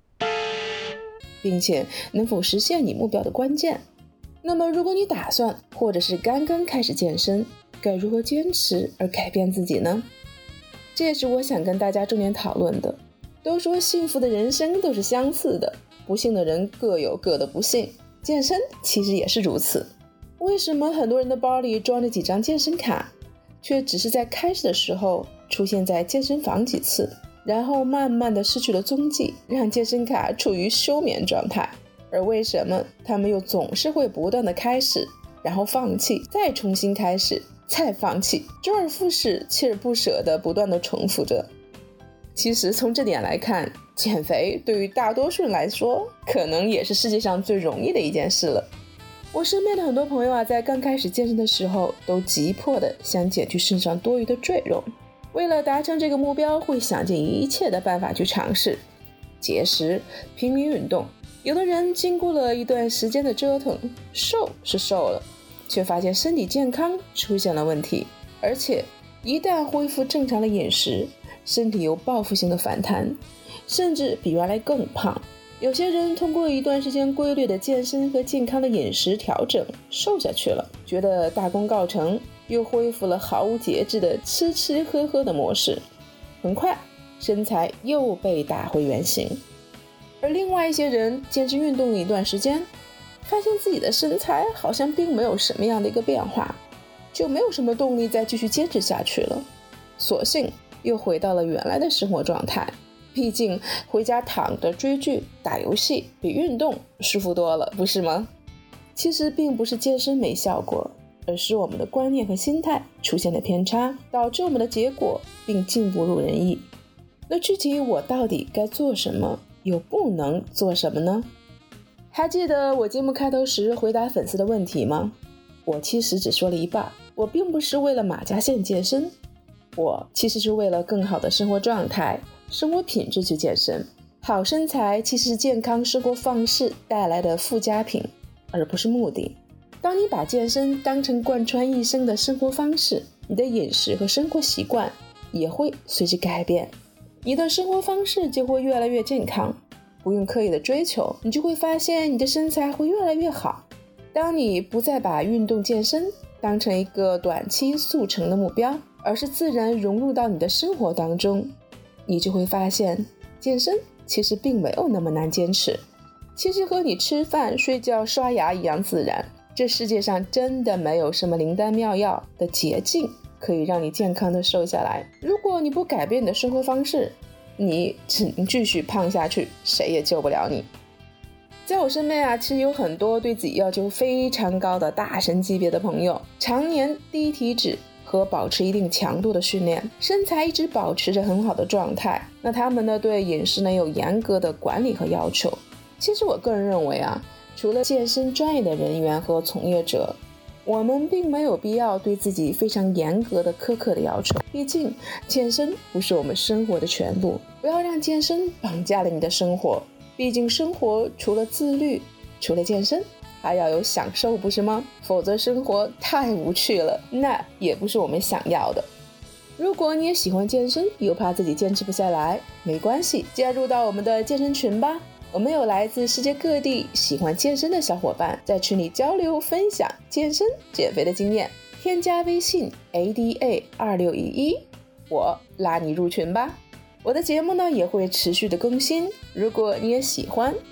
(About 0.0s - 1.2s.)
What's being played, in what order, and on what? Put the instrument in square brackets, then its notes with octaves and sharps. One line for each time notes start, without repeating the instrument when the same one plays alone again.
[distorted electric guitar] G3 G#4 [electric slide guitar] A4 [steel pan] F5